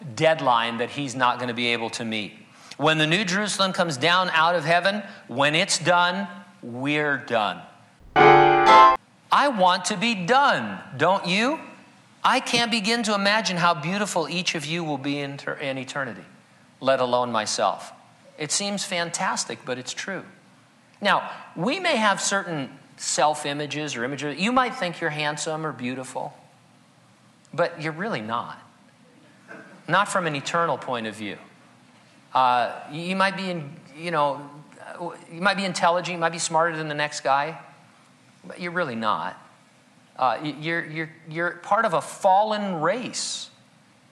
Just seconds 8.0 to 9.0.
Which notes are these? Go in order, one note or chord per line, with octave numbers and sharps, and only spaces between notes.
D3 F4 G#4 F#5 G5
C5 E5 A5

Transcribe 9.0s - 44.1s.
I want to be done, don't you? I can't begin to imagine how beautiful each of you will be in, ter- in eternity, let alone myself. It seems fantastic, but it's true. Now, we may have certain self images or images. You might think you're handsome or beautiful. but you're really not. Not from an eternal point of view. Uh, you might be, in, you know, you might be intelligent, you might be smarter than the next guy, but you're really not. Uh, you're, you're, you're part of a fallen race.